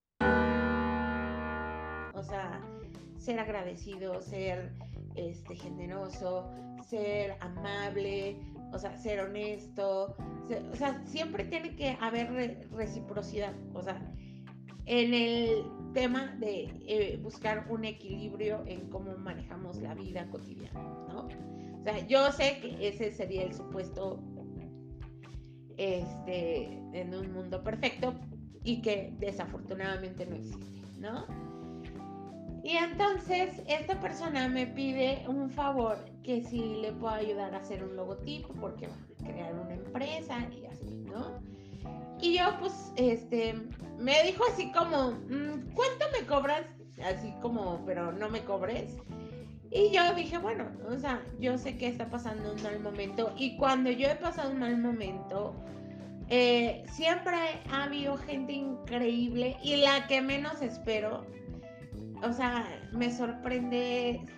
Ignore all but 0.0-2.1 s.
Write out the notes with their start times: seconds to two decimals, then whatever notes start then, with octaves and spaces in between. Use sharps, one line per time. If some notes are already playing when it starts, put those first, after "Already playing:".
0.21 D#2 G3 B3 F#6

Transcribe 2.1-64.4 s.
O sea, ser agradecido, ser este, generoso, ser amable, o sea, ser honesto, o sea, siempre tiene que haber reciprocidad, o sea, en el tema de eh, buscar un equilibrio en cómo manejamos la vida cotidiana, ¿no? O sea, yo sé que ese sería el supuesto este, en un mundo perfecto y que desafortunadamente no existe, ¿no? Y entonces esta persona me pide un favor que si le puedo ayudar a hacer un logotipo porque va a crear una empresa y así, ¿no? Y yo pues, este, me dijo así como, mm, ¿cuánto me cobras? Así como, pero no me cobres. Y yo dije, bueno, o sea, yo sé que está pasando un mal momento y cuando yo he pasado un mal momento, eh, siempre ha habido gente increíble y la que menos espero o sea, me sorprende